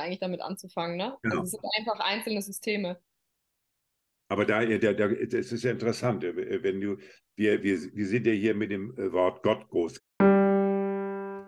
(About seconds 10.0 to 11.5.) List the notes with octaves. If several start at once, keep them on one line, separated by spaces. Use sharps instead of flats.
G3